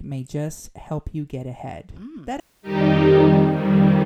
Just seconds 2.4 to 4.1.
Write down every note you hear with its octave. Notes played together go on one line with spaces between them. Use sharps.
F2 D#3 G3 D#4 G4
F2 D#3 G3